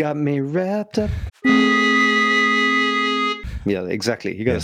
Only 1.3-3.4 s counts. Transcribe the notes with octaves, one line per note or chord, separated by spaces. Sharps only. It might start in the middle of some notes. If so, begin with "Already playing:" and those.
A3 C4 G#4 B6